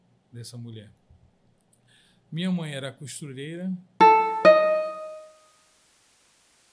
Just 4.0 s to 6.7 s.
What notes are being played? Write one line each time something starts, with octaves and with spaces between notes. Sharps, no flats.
A4
D#5